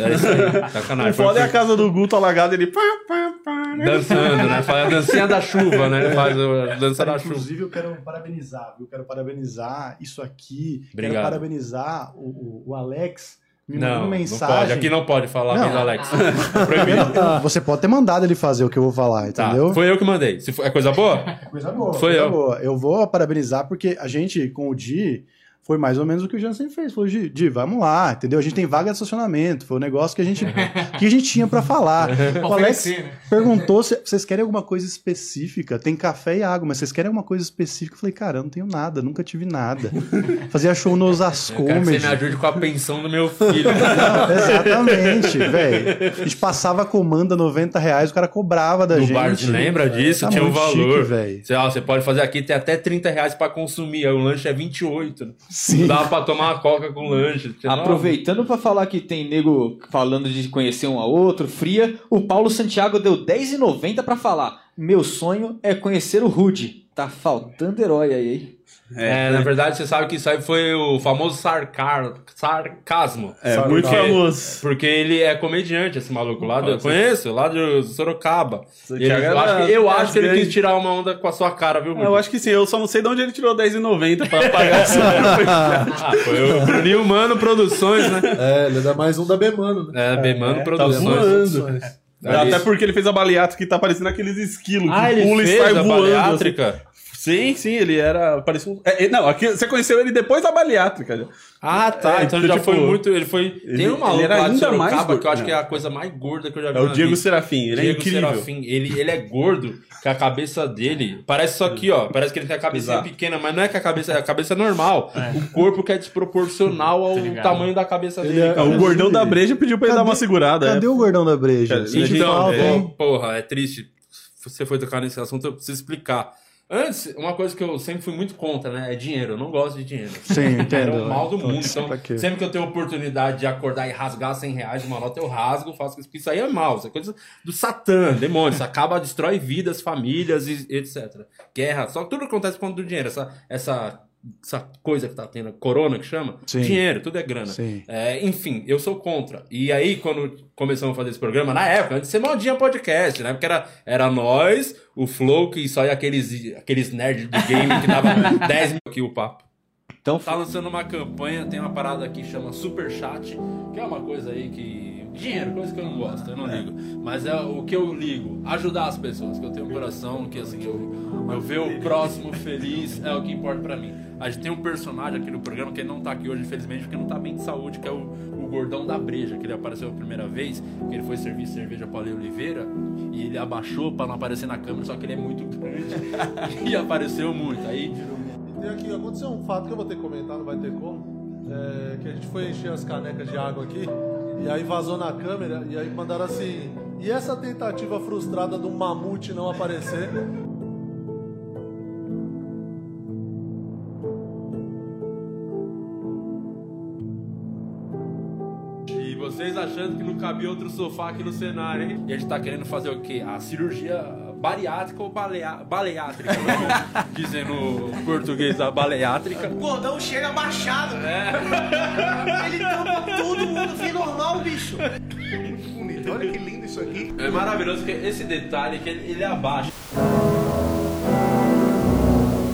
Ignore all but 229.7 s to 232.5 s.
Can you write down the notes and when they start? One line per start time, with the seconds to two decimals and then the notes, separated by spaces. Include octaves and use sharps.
229.92 D#2 G#2 C#3 E3 G#3 A3
230.42 E2
231.02 C3 E3 F#3 G3 A3 B3
231.78 G1 C2 F#2 B2